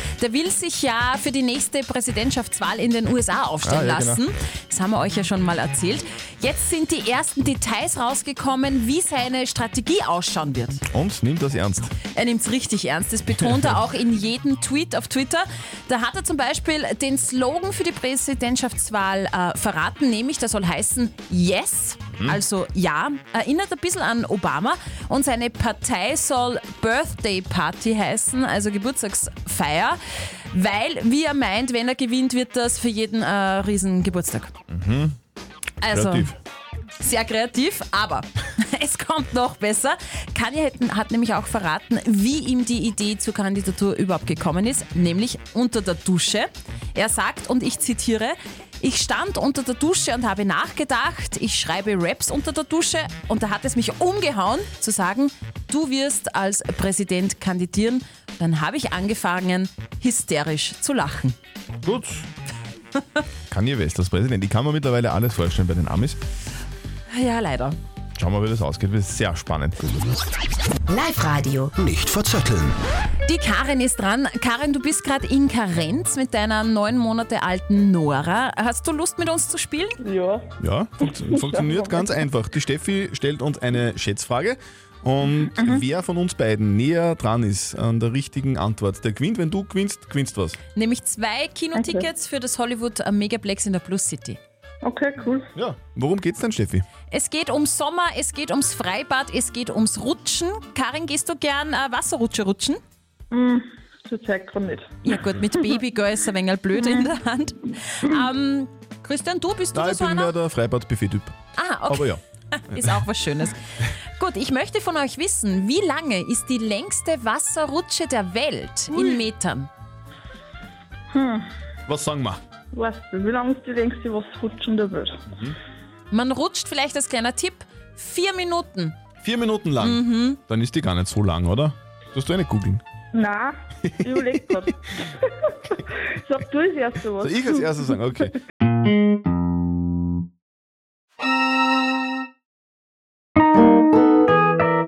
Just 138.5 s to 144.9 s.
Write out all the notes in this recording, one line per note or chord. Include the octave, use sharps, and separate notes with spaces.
A#2
G#3
F2
C4 A#5 E6
D#4 A#5
G3 A#3
B3 A4
E3 G#4
A#4 D5 E5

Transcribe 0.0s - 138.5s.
der will sich ja für die nächste Präsidentschaftswahl in den USA aufstellen Ah, ja, genau. lassen. Das haben wir euch ja schon mal erzählt. Jetzt sind die ersten Details rausgekommen, wie seine Strategie ausschauen wird. Und nimmt das ernst. Er nimmt es richtig ernst. Das betont er auch in jedem Tweet auf Twitter. Da hat er zum Beispiel den Slogan für die Präsidentschaftswahl äh, verraten, nämlich der soll heißen Yes, also ja. Erinnert ein bisschen an Obama. Und seine Partei soll Birthday Party heißen, also Geburtstagsfeier. Weil, wie er meint, wenn er gewinnt, wird das für jeden äh, riesen Geburtstag. Also, Kreativ. sehr kreativ, aber es kommt noch besser. Kanye hat, nämlich auch verraten, wie ihm die Idee zur Kandidatur überhaupt gekommen ist, nämlich unter der Dusche. Er sagt, und ich zitiere, ich stand unter der Dusche und habe nachgedacht, ich schreibe Raps unter der Dusche und da hat es mich umgehauen zu sagen, du wirst als Präsident kandidieren. Dann habe ich angefangen, hysterisch zu lachen. Gut. Kanye West als Präsident. Ich kann mir mittlerweile alles vorstellen bei den Amis. Ja, leider. Schauen wir mal, wie das ausgeht. Wird sehr spannend. Live-Radio. Nicht verzetteln. Die Karin ist dran. Karin, du bist gerade in Karenz mit deiner neun Monate alten Nora. Hast du Lust mit uns zu spielen? Ja. Ja, funkt, funktioniert ganz einfach. Die Steffi stellt uns eine Schätzfrage und wer von uns beiden näher dran ist an der richtigen Antwort, der gewinnt. Wenn du gewinnst, gewinnst was. Nämlich zwei Kinotickets für das Hollywood Megaplex in der Plus City. Okay, cool. Ja. Worum geht's denn, Steffi? Es geht um Sommer, es geht ums Freibad, es geht ums Rutschen. Karin, gehst du gern äh, Wasserrutsche rutschen? Zurzeit gerade nicht. Ja gut, mit Babygirl ist ein wenig blöd in der Hand. Ähm, Christian, du bist du Nein, da ich so bin einer? mehr der Freibad-Buffet-Typ. Ah, okay. Aber ja. Ist auch was Schönes. Gut, ich möchte von euch wissen, wie lange ist die längste Wasserrutsche der Welt in Metern? Was sagen wir? Weißt du, wie lange ist die längste Wasserrutschen der Welt? Man rutscht vielleicht als kleiner Tipp vier Minuten. Vier Minuten lang. Mhm. Dann ist die gar nicht so lang, oder? Das du eine googeln. Nein, ich überleg grad. Sag du als erstes was. Soll ich als erstes sagen? Okay.